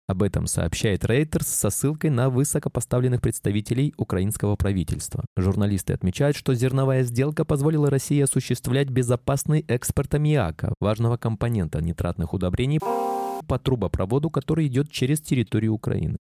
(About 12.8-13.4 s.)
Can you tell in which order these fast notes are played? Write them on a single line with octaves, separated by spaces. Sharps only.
G3 A#3 C4